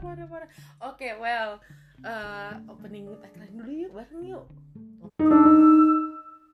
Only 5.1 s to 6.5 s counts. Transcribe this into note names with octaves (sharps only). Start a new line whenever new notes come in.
D#4
D#6
D4 E6
D#4